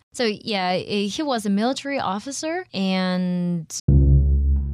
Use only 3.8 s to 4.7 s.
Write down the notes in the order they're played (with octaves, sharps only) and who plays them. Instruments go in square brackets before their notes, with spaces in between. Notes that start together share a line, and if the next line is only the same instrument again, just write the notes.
[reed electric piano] C#2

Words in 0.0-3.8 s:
So, yeah, he was a military officer, and